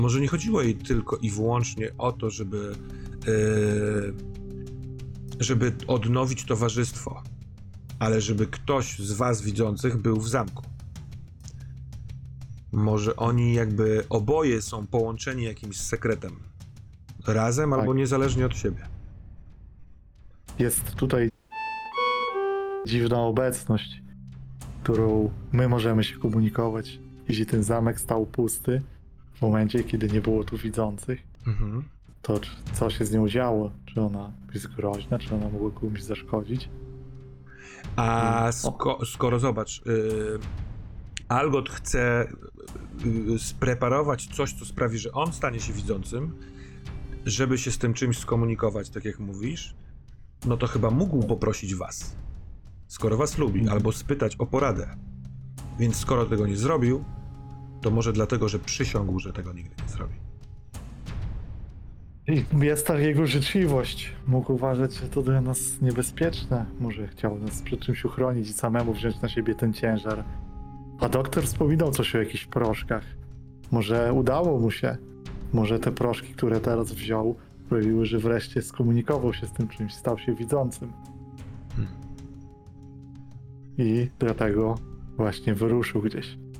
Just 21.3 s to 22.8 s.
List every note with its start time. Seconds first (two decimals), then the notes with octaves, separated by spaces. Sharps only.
21.53 A5
21.94 B4 C#6
22.30 G4